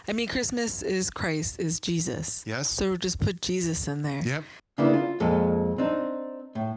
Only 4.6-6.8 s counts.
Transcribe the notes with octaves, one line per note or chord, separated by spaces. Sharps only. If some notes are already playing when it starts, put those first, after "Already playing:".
C#3 A#3 B3 D4 E4
F4
F2 A#2 G#3 A4
C4 D4 D#4
A2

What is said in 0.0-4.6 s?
I mean, Christmas is Christ, is Jesus. Yes. So just put Jesus in there. Yep